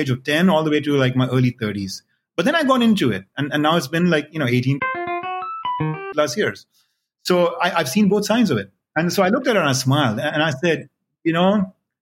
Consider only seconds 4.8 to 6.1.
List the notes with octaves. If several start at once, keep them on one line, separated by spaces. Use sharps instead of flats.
C5
F4
F4
F#4
E6
B5
D#3
G4